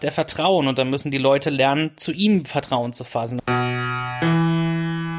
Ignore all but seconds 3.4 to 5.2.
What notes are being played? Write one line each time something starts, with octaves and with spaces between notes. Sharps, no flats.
B2
E3